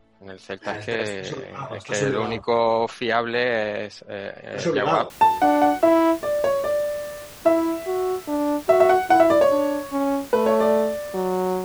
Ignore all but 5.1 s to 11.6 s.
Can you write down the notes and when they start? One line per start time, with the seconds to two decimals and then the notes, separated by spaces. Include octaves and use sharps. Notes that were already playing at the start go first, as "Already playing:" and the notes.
5.21 A5
5.42 D4 F#5
5.62 F#5
5.83 E4 E5
6.23 D5
6.44 C#5
6.64 D5
7.46 E4 E5
7.87 F#4
8.28 D4
8.69 F#4 E5
8.80 E5
8.89 F#5
9.10 E4 F#5
9.20 E5
9.30 D5
9.41 C#5
9.51 D4
9.92 C#4
10.33 A3 B4
10.46 C#5
10.60 D5
11.14 F#3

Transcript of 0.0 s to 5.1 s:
en el Celta es que, es que sobrado. único fiable es, eh, es Está Yago sobrado.